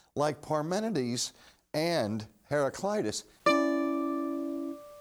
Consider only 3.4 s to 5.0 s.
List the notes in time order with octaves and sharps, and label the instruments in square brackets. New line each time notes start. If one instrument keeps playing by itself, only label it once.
[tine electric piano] C#4 E4 [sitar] D5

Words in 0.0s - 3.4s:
like Parmenides and Heraclitus